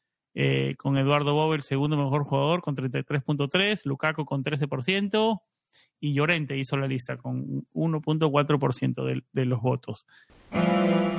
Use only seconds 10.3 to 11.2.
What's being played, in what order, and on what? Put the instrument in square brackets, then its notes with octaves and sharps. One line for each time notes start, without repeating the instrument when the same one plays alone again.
[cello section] E3 F3 [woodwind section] G3 A3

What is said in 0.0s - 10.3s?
Eh, con Eduardo Bobel, segundo mejor jugador, con 33.3%, Lukaku con 13%, y Llorente hizo la lista con 1.4% de, de, los votos.